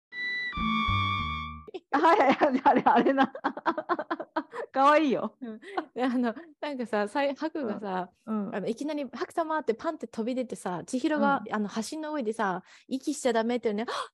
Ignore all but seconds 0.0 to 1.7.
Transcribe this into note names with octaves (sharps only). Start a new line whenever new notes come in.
B6
E3 A3 C#6 D6
G2
D#2